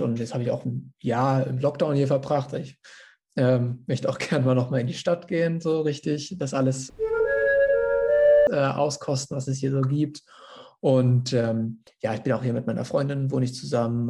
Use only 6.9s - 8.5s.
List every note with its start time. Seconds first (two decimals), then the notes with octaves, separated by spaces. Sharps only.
6.99 A4
7.10 A#4
7.23 C#5
7.70 A#4
8.05 D5